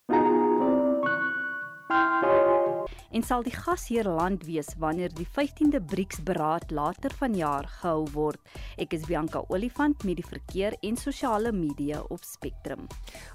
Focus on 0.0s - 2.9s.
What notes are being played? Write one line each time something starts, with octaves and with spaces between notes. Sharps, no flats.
B3 D#4 F4 F#4 G#4 A#5
C4 E4 D5
C#6 F#6
E4 G5 C6 F6 G6
F4 G4 C#5 D#5 G#5 C6